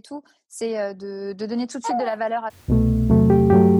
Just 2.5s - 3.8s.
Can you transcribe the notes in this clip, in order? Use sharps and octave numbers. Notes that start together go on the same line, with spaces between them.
C2 B2 A3
E2 C3 F#3 A3
G4
G2 F#3 A3 G4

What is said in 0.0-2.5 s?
et tout, c'est euh, de, de donner tout de suite de la valeur à